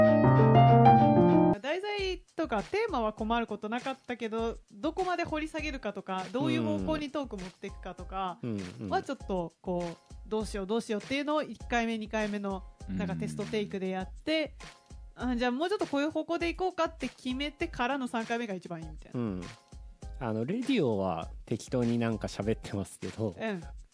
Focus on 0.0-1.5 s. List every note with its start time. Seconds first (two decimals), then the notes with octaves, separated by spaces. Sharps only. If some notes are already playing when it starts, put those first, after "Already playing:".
Already playing: A2 D#5
0.08 D4
0.24 C3
0.39 A3
0.55 C3 F5
0.69 A#3
0.85 A2 G5
1.00 D4
1.16 F3
1.32 D#4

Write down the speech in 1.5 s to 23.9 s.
題材とかテーマは困ることなかったけどどこまで掘り下げるかとかどういう方向にトーク持っていくかとか。はちょっとこうどうしようどうしようっていうのを1回目2回目のなんかテストテイクでやって、あじゃあもうちょっとこういう方向でいこうかって決めてからの3回目が一番いいみたいな。うん。あの、レディオは適当になんか喋ってますけど、うん、